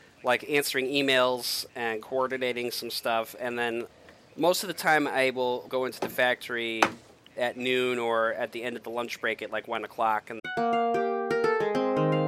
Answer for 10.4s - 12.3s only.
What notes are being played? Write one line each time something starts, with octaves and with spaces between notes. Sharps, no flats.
F#5
A#3
F5
G4
A#4
A4
G#3
C4
D#3
F5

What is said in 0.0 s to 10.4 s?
like answering emails and coordinating some stuff, and then most of the time I will go into the factory at noon or at the end of the lunch break at like one o'clock, and